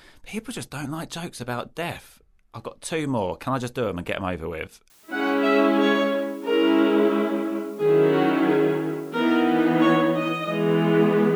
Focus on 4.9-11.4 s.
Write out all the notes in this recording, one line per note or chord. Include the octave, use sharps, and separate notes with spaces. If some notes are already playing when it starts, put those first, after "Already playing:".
G#3 C#4 E4 F#5
E5
C#5
G#3 C#4 E4 A#4
D#3 F#3 C#4 E4 G#4
F#4
G#4
E3 B3 D#4 A#4
C#5
D#5
E3 G#3 B3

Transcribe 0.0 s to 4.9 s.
people just don't like jokes about death. I've got two more. Can I just do them and get them over with?